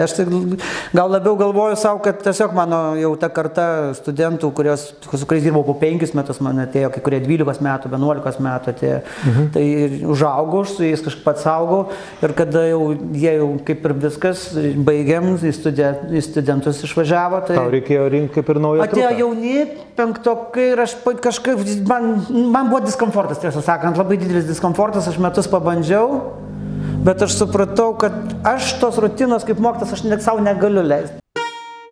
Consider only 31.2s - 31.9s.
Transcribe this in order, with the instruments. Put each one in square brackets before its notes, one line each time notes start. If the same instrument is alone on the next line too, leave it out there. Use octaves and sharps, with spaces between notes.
[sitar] A#4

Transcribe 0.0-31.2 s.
Aš tik gal labiau galvoju savo, kad tiesiog mano jau ta karta studentų, kurios, su kuriais dirbau po penkis metus, man atėjo, kai kurie 12 metų, 11 metų atėjo. Mhm. Tai užaugau, su jais kažkaip pats augau ir kada jau jie jau kaip ir viskas, baigiam, į, studen, į studentus išvažiavo. Tai Tau reikėjo rinkti kaip ir naują. Atėjo trupę. jauni penktokai ir aš kažkaip, man, man buvo diskomfortas, tiesą sakant, labai didelis diskomfortas, aš metus pabandžiau bet aš supratau, kad aš tos rutinos kaip mokytas, aš net savo negaliu leisti.